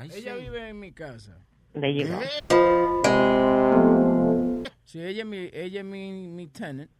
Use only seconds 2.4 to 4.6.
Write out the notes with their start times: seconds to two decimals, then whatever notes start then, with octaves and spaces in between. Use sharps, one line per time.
2.50 F3 D#5 B5
3.04 C3 G#3
3.72 F3 A3 B3